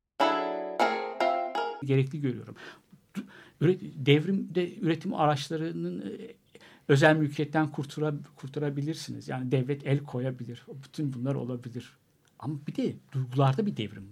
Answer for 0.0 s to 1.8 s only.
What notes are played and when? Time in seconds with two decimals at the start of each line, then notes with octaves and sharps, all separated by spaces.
0.20 F#3 D4 E4 G#4 A4
0.80 A3 C4 D4 G#4 A#4
1.20 C4 F4 E5
1.55 G#4 A#4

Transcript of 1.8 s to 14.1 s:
gerekli görüyorum. Devrimde üretim araçlarının e, özel mülkiyetten kurtura, kurtarabilirsiniz. Yani devlet el koyabilir. Bütün bunlar olabilir. Ama bir de duygularda bir devrim